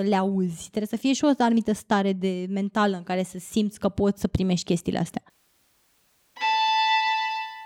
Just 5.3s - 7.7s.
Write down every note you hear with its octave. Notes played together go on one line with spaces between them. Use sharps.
A5 B5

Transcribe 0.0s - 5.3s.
le auzi. Trebuie să fie și o anumită stare de mentală în care să simți că poți să primești chestiile astea.